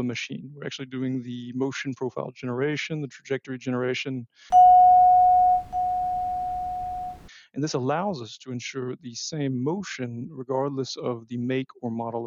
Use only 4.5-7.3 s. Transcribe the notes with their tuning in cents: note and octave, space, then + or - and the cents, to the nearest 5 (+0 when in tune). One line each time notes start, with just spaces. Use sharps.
F#5 -25
F#5 -25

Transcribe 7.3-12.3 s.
and this allows us to ensure the same motion regardless of the make or model